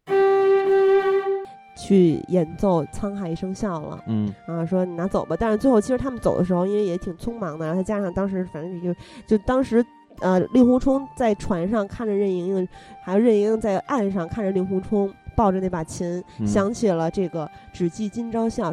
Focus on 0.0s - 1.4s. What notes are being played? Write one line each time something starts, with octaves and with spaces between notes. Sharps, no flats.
G4
G4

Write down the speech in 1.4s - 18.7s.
去演奏《沧海一声笑》了。嗯啊，说你拿走吧。但是最后其实他们走的时候，因为也挺匆忙的，然后再加上当时反正就就当时。呃，令狐冲在船上看着任盈盈，还有任盈盈在岸上看着令狐冲抱着那把琴，嗯想起了这个“只记今朝笑”。